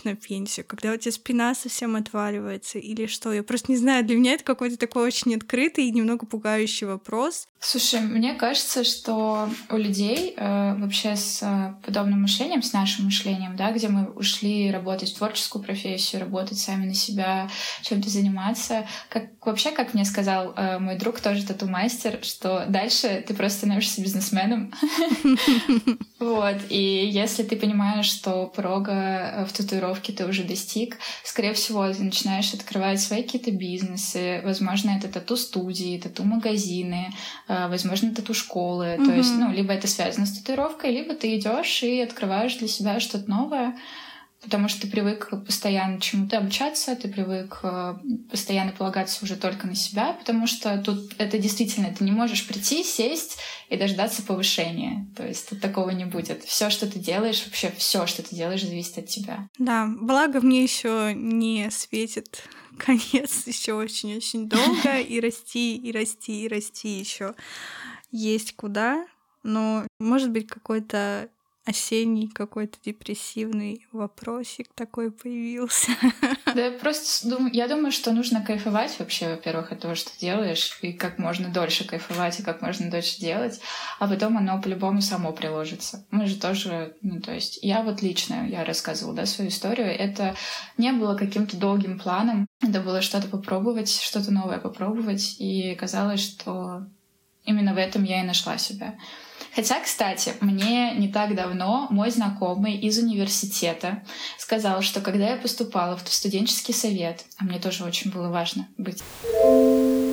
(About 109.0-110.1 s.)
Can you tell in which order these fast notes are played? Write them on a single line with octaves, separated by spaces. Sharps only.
A#4 A4 E5 C5 C4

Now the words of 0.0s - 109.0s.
на пенсию, когда у тебя спина совсем отваливается или что? Я просто не знаю, для меня это какой-то такой очень открытый и немного пугающий вопрос. Слушай, мне кажется, что у людей э, вообще с э, подобным мышлением, с нашим мышлением, да, где мы ушли работать в творческую профессию, работать сами на себя, чем-то заниматься, как вообще, как мне сказал э, мой друг, тоже тату-мастер, что дальше ты просто становишься бизнесменом. Вот, и если ты понимаешь, что порога э, в татуировке ты уже достиг, скорее всего, ты начинаешь открывать свои какие-то бизнесы, возможно, это тату-студии, тату-магазины, э, возможно, тату-школы. Mm-hmm. То есть, ну, либо это связано с татуировкой, либо ты идешь и открываешь для себя что-то новое потому что ты привык постоянно чему-то обучаться, ты привык э, постоянно полагаться уже только на себя, потому что тут это действительно, ты не можешь прийти, сесть и дождаться повышения. То есть тут такого не будет. Все, что ты делаешь, вообще все, что ты делаешь, зависит от тебя. Да, благо мне еще не светит конец еще очень-очень долго, и расти, и расти, и расти еще есть куда. Но, может быть, какой-то осенний какой-то депрессивный вопросик такой появился. Да, я просто думаю, я думаю, что нужно кайфовать вообще, во-первых, от того, что делаешь, и как можно дольше кайфовать, и как можно дольше делать, а потом оно по-любому само приложится. Мы же тоже, ну, то есть, я вот лично, я рассказывала, да, свою историю, это не было каким-то долгим планом, это было что-то попробовать, что-то новое попробовать, и казалось, что именно в этом я и нашла себя. Хотя, кстати, мне не так давно мой знакомый из университета сказал, что когда я поступала в студенческий совет, а мне тоже очень было важно быть